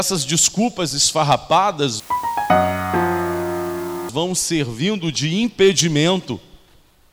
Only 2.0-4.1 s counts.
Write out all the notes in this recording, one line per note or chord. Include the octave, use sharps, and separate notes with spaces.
B5
A#5
G#5
F#2 D#5 F#5
F3